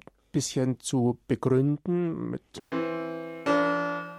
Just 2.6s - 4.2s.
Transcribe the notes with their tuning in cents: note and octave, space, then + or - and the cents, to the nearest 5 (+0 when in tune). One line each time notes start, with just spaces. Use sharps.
E3 +0 C4 +10
F3 -40 D4 -30 A#4 +0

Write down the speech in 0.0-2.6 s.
bisschen zu begründen mit